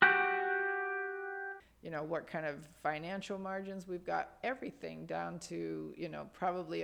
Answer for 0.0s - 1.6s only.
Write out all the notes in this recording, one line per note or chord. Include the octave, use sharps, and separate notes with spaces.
F#4 G4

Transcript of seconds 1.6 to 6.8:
you know what kind of financial margins we've got everything down to you know probably